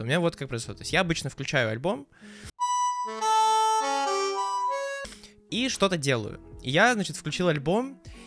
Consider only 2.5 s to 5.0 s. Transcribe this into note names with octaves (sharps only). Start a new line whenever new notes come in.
B5
A3
A4
C#4
G4
B5
C#5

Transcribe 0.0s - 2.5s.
У меня вот как происходит. То есть я обычно включаю альбом